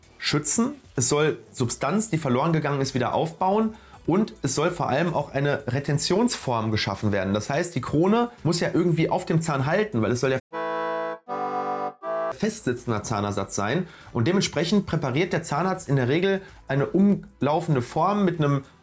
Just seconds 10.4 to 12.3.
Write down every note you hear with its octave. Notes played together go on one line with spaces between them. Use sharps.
E3 A3 E4 B4
D3 G3 B3
E3 A3 E4 G4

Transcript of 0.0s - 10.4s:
schützen, es soll Substanz, die verloren gegangen ist, wieder aufbauen und es soll vor allem auch eine Retentionsform geschaffen werden. Das heißt, die Krone muss ja irgendwie auf dem Zahn halten, weil es soll ja